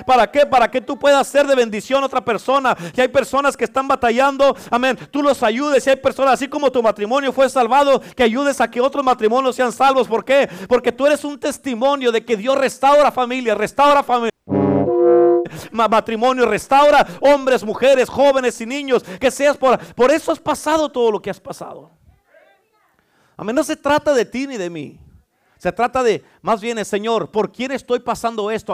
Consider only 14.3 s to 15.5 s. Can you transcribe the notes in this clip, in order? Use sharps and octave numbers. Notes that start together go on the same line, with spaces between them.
G2 C#3
F4 B4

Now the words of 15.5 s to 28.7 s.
matrimonio, restaura hombres, mujeres, jóvenes y niños. Que seas por, por eso has pasado todo lo que has pasado. Amén. No se trata de ti ni de mí. Se trata de, más bien, el Señor, ¿por quién estoy pasando esto?